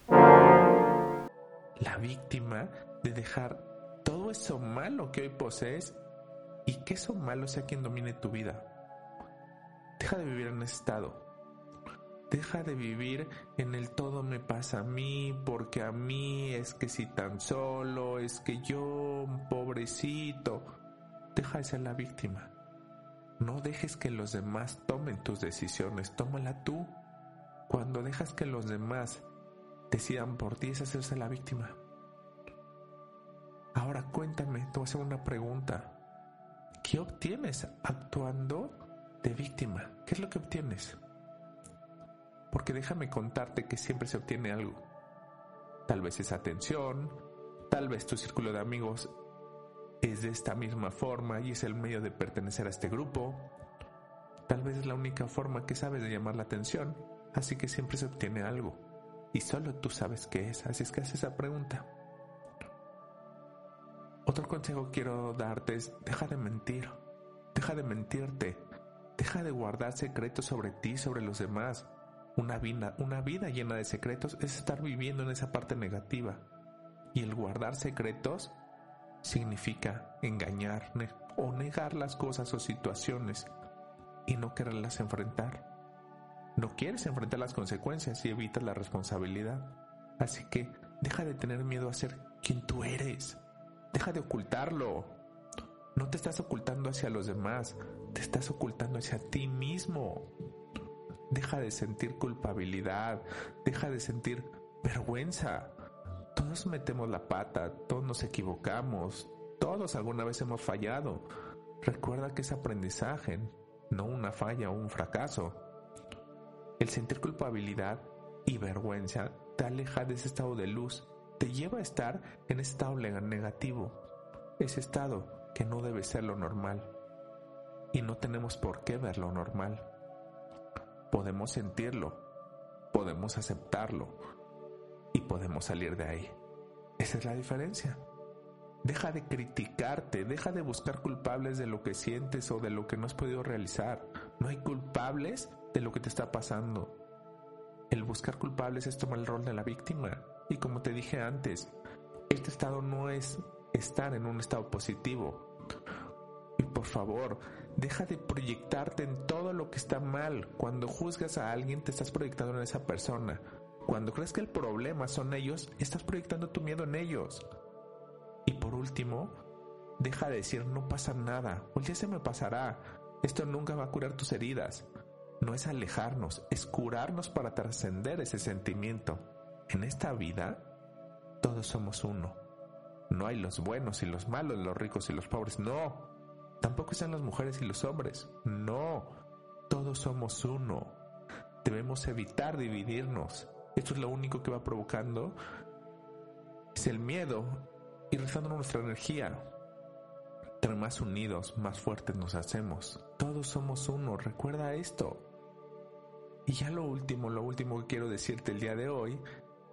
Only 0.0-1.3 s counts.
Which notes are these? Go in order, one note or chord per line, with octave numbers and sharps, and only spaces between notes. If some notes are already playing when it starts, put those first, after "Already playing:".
F#2 D3 F3 A#3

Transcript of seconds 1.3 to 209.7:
La víctima de dejar todo eso malo que hoy posees y que eso malo sea quien domine tu vida. Deja de vivir en estado. Deja de vivir en el todo me pasa a mí, porque a mí es que si tan solo, es que yo, pobrecito. Deja de ser la víctima. No dejes que los demás tomen tus decisiones, tómala tú. Cuando dejas que los demás decidan por ti es hacerse la víctima. Ahora cuéntame, te voy a hacer una pregunta. ¿Qué obtienes actuando de víctima? ¿Qué es lo que obtienes? Porque déjame contarte que siempre se obtiene algo. Tal vez es atención, tal vez tu círculo de amigos es de esta misma forma y es el medio de pertenecer a este grupo. Tal vez es la única forma que sabes de llamar la atención, así que siempre se obtiene algo. Y solo tú sabes qué es, así es que haces esa pregunta. Otro consejo quiero darte es deja de mentir, deja de mentirte, deja de guardar secretos sobre ti, sobre los demás. Una vida, una vida llena de secretos es estar viviendo en esa parte negativa. Y el guardar secretos significa engañar o negar las cosas o situaciones y no quererlas enfrentar. No quieres enfrentar las consecuencias y evitas la responsabilidad. Así que deja de tener miedo a ser quien tú eres. Deja de ocultarlo. No te estás ocultando hacia los demás, te estás ocultando hacia ti mismo. Deja de sentir culpabilidad, deja de sentir vergüenza. Todos metemos la pata, todos nos equivocamos, todos alguna vez hemos fallado. Recuerda que es aprendizaje, no una falla o un fracaso. El sentir culpabilidad y vergüenza te aleja de ese estado de luz, te lleva a estar en ese estado negativo, ese estado que no debe ser lo normal. Y no tenemos por qué ver lo normal podemos sentirlo, podemos aceptarlo y podemos salir de ahí. Esa es la diferencia. Deja de criticarte, deja de buscar culpables de lo que sientes o de lo que no has podido realizar. No hay culpables de lo que te está pasando. El buscar culpables es tomar el rol de la víctima. Y como te dije antes, este estado no es estar en un estado positivo por favor, deja de proyectarte en todo lo que está mal. Cuando juzgas a alguien, te estás proyectando en esa persona. Cuando crees que el problema son ellos, estás proyectando tu miedo en ellos. Y por último, deja de decir no pasa nada, o ya se me pasará. Esto nunca va a curar tus heridas. No es alejarnos, es curarnos para trascender ese sentimiento. En esta vida, todos somos uno. No hay los buenos y los malos, los ricos y los pobres, no. Tampoco están las mujeres y los hombres. No, todos somos uno. Debemos evitar dividirnos. Esto es lo único que va provocando es el miedo y rezando nuestra energía. Entre más unidos, más fuertes nos hacemos. Todos somos uno, recuerda esto. Y ya lo último, lo último que quiero decirte el día de hoy